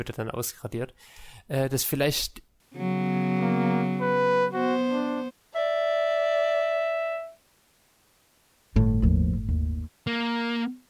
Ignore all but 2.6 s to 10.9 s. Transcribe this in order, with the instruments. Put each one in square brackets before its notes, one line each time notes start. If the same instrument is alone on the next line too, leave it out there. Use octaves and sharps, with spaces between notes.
[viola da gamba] C#3 F#3 B3
[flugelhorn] A#3
B4
[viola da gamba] B3 C5 [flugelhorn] F#4
[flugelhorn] D4
[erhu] D5 [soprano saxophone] E5
[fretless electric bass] G1 A2 [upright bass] D#3
[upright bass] D#2 F3
D#2
[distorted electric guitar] A#3